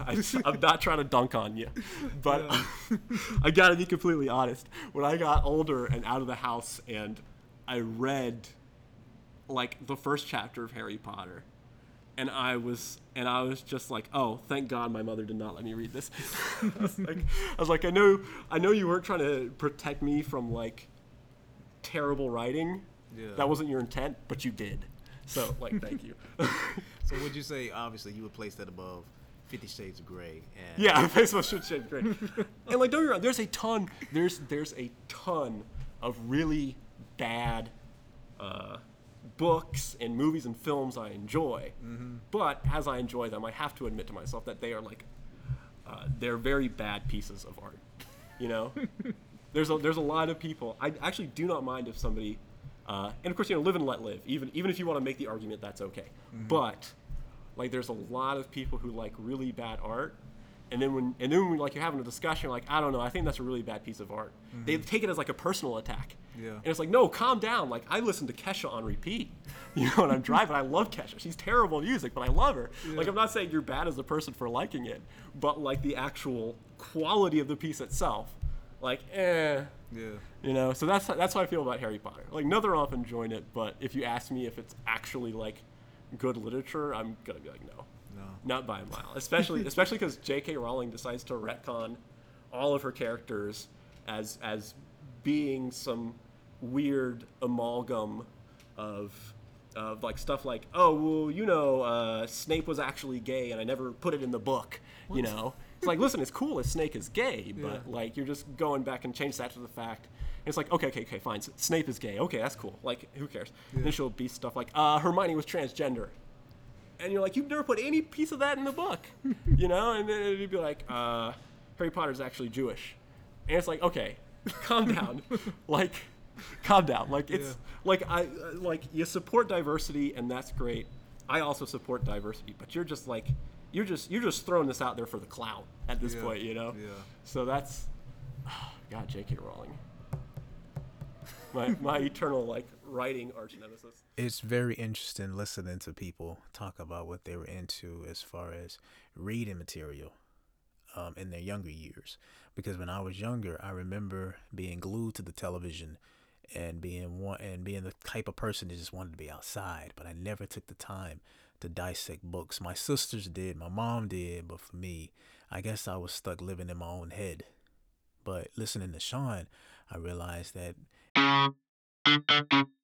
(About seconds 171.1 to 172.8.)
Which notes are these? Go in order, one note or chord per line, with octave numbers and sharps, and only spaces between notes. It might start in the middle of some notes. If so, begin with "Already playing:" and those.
C#3
D3
D3
C#3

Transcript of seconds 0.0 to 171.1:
I, I'm not trying to dunk on you, but I gotta be completely honest. When I got older and out of the house, and I read like the first chapter of Harry Potter, and I was and I was just like, oh, thank God my mother did not let me read this. I, was like, I was like, I know, I know you weren't trying to protect me from like terrible writing. Yeah. That wasn't your intent, but you did. So, like, thank you. So would you say? Obviously, you would place that above Fifty Shades of Grey. And yeah, Facebook should shade Grey. and like, don't get me wrong, there's a ton, there's there's a ton of really bad, uh, books and movies and films I enjoy. Mm-hmm. But as I enjoy them, I have to admit to myself that they are like uh, they're very bad pieces of art. You know, there's a there's a lot of people. I actually do not mind if somebody, uh, and of course you know live and let live. Even even if you want to make the argument, that's okay. But like there's a lot of people who like really bad art. And then when and then when like you're having a discussion, like I don't know, I think that's a really bad piece of art. They take it as like a personal attack. Yeah. And it's like, no, calm down. Like I listen to Kesha on repeat. You know, when I'm driving, I love Kesha. She's terrible music, but I love her. Yeah. Like I'm not saying you're bad as a person for liking it, but like the actual quality of the piece itself, like eh. Yeah. You know, so that's that's how I feel about Harry Potter. Like nothing off enjoying it, but if you ask me if it's actually like good literature, I'm gonna be like no, No. not by a mile. Especially especially because J.K. Rowling decides to retcon all of her characters as as being some weird amalgam of of like stuff like oh well you know uh, Snape was actually gay and I never put it in the book. You know. It's like, listen, it's cool if Snape is gay, but Yeah. like you're just going back and change that to the fact. And it's like, okay, okay, okay, fine. Snape is gay. Okay, that's cool. Like, who cares? Then she'll be stuff like, uh, Hermione was transgender. And you're like, you've never put any piece of that in the book, you know? And then it'd be like, uh, Harry Potter's actually Jewish. And it's like, okay, calm down. like, calm down. Like, it's Yeah. like, I, like, you support diversity, and that's great. I also support diversity, but you're just like, you're just, you're just throwing this out there for the clout at this Yeah. point, you know? Yeah. So that's, God, J.K. Rowling. My, my eternal, like, writing arch nemesis. It's very interesting listening to people talk about what they were into as far as reading material um, in their younger years. Because when I was younger, I remember being glued to the television and being one and being the type of person that just wanted to be outside. But I never took the time to dissect books. My sisters did, my mom did, but for me, I guess I was stuck living in my own head. But listening to Sean, I realized that